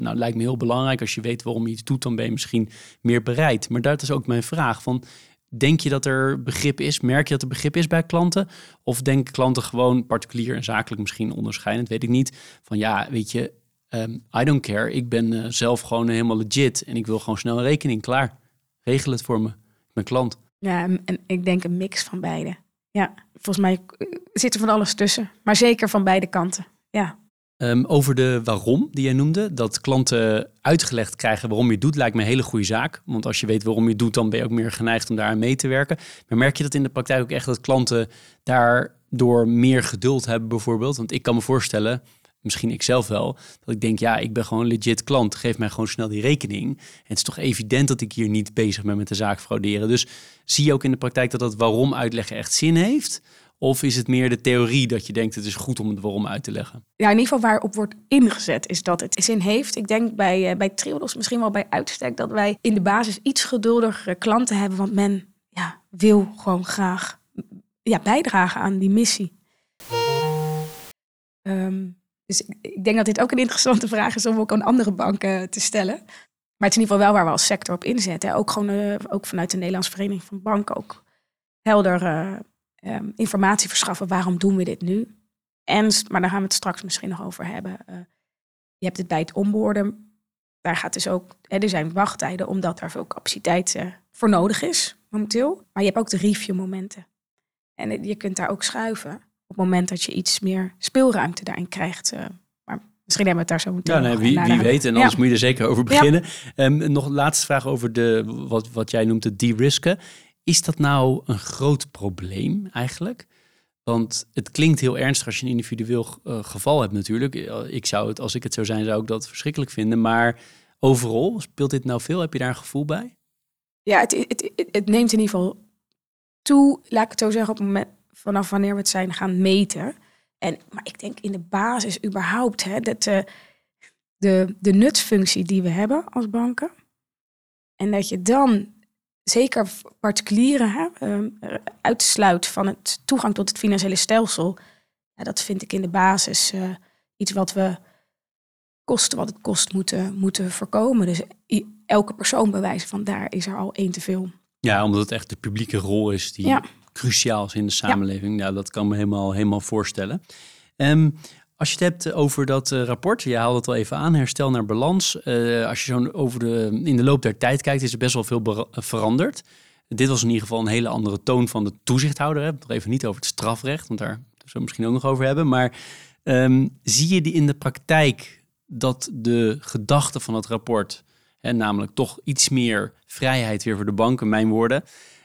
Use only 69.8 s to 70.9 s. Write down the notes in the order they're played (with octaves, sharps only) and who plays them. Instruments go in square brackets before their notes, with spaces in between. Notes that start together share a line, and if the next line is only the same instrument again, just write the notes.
[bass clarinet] A#2 [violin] A#4
[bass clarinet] C#3
D#3